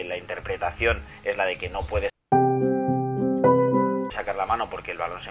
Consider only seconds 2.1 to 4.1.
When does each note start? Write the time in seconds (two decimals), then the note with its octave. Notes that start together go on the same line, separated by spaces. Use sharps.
2.32 C3 G4 G5
2.60 G3 C4
2.88 C3
3.17 G3 C4
3.44 C3 B4 B5
3.72 G3 C4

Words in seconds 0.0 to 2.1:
la interpretación es la de que no puede